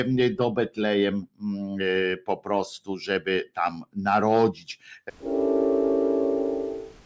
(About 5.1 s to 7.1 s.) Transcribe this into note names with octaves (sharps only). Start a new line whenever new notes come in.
C#4 D4 E4 G4 A4 A#4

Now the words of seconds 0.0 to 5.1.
do Betlejem po prostu, żeby tam narodzić